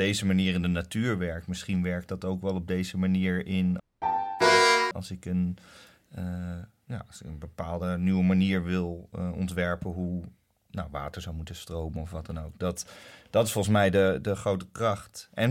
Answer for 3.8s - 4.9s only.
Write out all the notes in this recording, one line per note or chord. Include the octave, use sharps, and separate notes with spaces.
G5 A5
A#3 F#4 A#4 E5 B5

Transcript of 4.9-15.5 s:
als ik een, eh, ja, als ik een bepaalde nieuwe manier wil eh, ontwerpen hoe nou, water zou moeten stromen of wat dan ook. Dat, dat is volgens mij de, de grote kracht. En